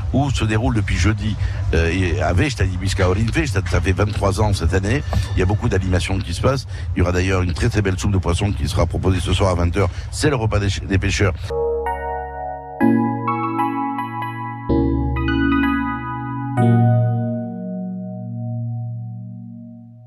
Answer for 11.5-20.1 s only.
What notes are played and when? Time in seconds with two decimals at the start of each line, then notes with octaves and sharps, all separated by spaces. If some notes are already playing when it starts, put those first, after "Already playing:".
Already playing: C#2 C#3 A#4 C#5 D#5 E5 G#5
11.86 F#5 A#5
12.80 A#2 A#3 C#4 E4 G#5 B5
13.28 C#6 E6
13.43 C#6 E6
13.59 G#5 B5
13.98 G#5 B5
14.22 G#5 B5
14.69 C#2 B2 A#3 C#4 E4
15.16 B5 D#6
15.28 D#6 F#6
15.52 B5 D#6
15.63 G#5 B5
16.57 A#2 F#3 A#3 D#5 F#5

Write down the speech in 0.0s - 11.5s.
où se déroule depuis jeudi euh, à Vesta di. Ça fait 23 ans cette année. Il y a beaucoup d'animations qui se passent. Il y aura d'ailleurs une très très belle soupe de poisson qui sera proposée ce soir à 20h. C'est le repas des, pêcheurs